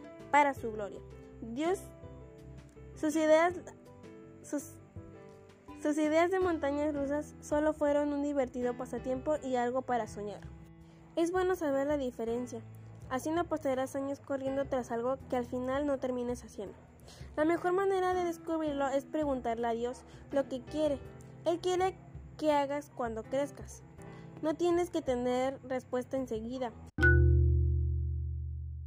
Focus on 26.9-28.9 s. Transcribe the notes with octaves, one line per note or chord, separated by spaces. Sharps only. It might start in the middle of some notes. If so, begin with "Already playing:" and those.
D#2 B2 F4 F#6